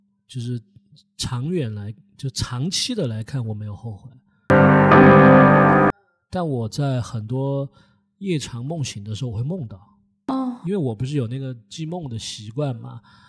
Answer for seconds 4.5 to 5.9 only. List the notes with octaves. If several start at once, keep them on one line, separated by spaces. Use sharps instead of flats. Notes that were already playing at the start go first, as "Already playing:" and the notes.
Already playing: G#1 G2 D3 G3 C4
G#1 G2 D3 G3 C4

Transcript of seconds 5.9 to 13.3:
但我在很多夜长梦醒的时候，我会梦到。哦，因为我不是有那个记梦的习惯嘛，